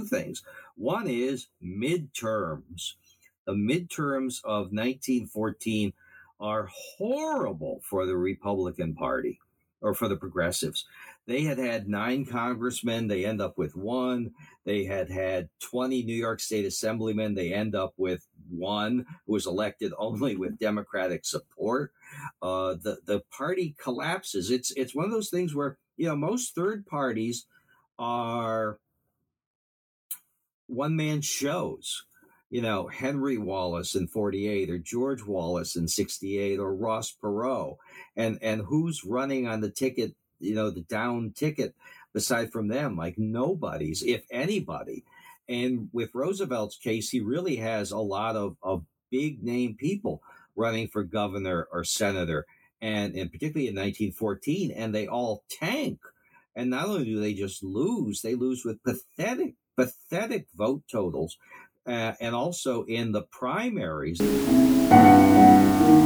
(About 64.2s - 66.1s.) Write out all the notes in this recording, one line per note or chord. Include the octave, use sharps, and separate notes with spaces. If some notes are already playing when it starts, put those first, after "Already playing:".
Already playing: G#3 C#4
C2
G2 F#5
G3
D#3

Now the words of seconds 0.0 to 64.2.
things. One is midterms. The midterms of 1914 are horrible for the Republican Party or for the progressives. They had had nine congressmen. They end up with one. They had had 20 New York State assemblymen. They end up with one who was elected only with Democratic support. Uh, the, the party collapses. It's, it's one of those things where, you know, most third parties are one man shows you know, Henry Wallace in 48 or George Wallace in 68 or Ross Perot and, and who's running on the ticket, you know, the down ticket aside from them, like nobody's, if anybody. And with Roosevelt's case, he really has a lot of, of big name people running for governor or senator. And, and particularly in 1914, and they all tank. And not only do they just lose, they lose with pathetic, pathetic vote totals uh, and also in the primaries,